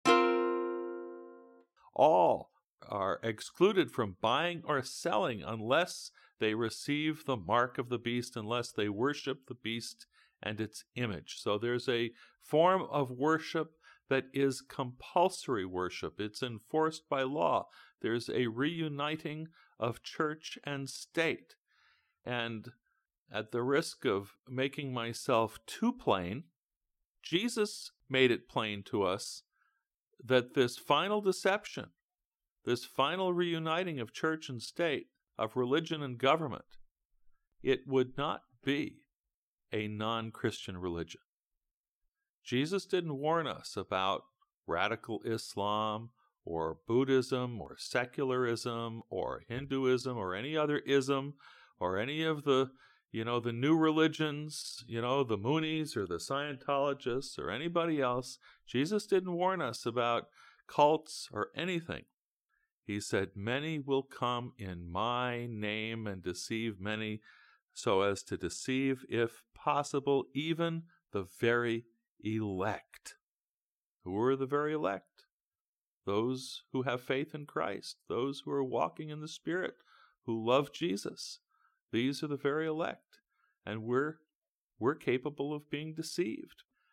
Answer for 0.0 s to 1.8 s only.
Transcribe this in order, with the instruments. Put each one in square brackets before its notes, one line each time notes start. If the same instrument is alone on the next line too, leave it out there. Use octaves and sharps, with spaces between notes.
[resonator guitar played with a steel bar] C4 F4 A#4